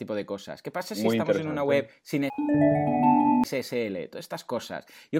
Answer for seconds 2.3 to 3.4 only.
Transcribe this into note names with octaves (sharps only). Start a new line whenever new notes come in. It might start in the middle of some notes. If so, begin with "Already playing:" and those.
Already playing: G#5
D4
D5
D3
E5
D3 F#5
B3 G#5
D4 A5
B3 G#5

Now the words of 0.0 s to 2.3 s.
tipo de cosas. ¿Qué pasa si Muy estamos en una web sin